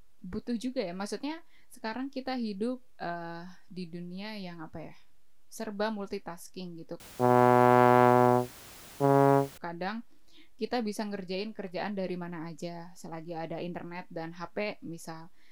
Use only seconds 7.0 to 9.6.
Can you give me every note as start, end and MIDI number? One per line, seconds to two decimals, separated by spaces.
7.22 8.40 47
9.01 9.40 49